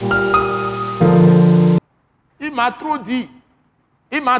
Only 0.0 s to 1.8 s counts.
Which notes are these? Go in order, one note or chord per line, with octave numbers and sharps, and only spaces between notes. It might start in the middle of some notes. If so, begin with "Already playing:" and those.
Already playing: A#2 G3 A#3
F6
D#6
D3 F3 A#3